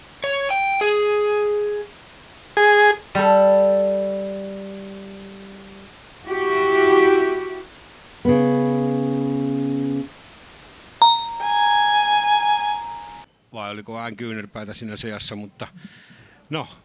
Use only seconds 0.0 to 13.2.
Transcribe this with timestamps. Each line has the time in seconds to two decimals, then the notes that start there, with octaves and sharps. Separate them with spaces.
0.24 C#5
0.51 G5
0.81 G#4
2.57 G#4
3.15 G3 A4
6.24 E4 F#4 G4
8.25 C#3 B3
11.02 A#5
11.42 G#5